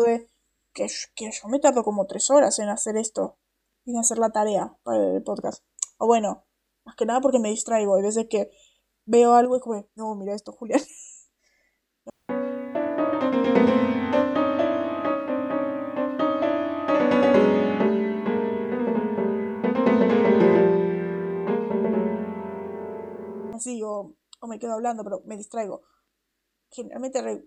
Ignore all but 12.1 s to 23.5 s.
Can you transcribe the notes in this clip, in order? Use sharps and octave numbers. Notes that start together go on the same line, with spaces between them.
B3 C#4
D4 E4
C#4 D#4
D#4
C4 D4
A#3 C4
A#3 C4
A3 B3
A#3 C4
C4 D4
C#4 D#4
D4 E4
C#4 D#4
C4 D4
C#4 D#4
C4 D4
C#4 D#4
D4 E4
C#4 D#4
D4
B3 C#4
B3 C#4
B3 C#4
F#3 G#3
G3 A3
G#3 A#3
B3
A#3
A3
G#3 A#3
G3 A3
A3 B3
A#3 C4
A3 B3
A3
G#3 A#3
G3 A3
F3 G3
F3 G3
G#3 A#3
G3 A3
A3
F#3 G#3